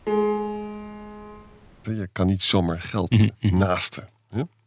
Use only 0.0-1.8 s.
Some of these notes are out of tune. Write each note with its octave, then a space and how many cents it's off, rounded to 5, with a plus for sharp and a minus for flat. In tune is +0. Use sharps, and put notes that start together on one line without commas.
G#3 +15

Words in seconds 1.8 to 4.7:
Hè? Je kan niet zomaar geld hm, hm. naasten, hè?